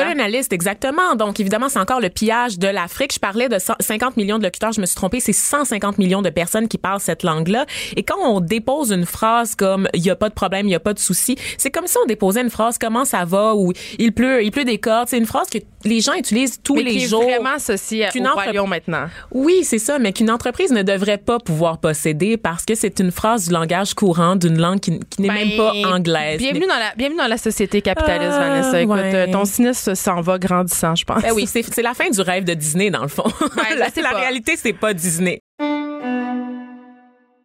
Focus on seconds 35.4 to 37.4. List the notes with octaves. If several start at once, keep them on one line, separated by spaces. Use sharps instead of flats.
D4
B3